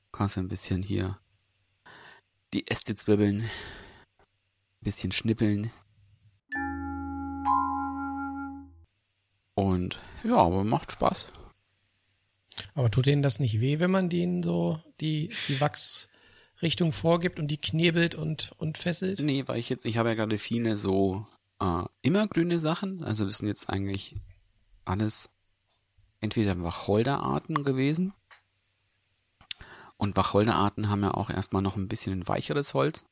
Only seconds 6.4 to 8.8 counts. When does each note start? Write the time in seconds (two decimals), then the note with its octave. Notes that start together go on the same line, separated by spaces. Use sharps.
6.52 E2 C#4 A6
7.45 G#5 B5 C6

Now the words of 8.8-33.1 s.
Und ja, aber macht Spaß. Aber tut denen das nicht weh, wenn man denen so die, die Wachsrichtung vorgibt und die knebelt und, und fesselt? Nee, weil ich jetzt, ich habe ja gerade viele so äh, immergrüne Sachen. Also das sind jetzt eigentlich alles entweder Wacholderarten gewesen. Und Wacholderarten haben ja auch erstmal noch ein bisschen ein weicheres Holz.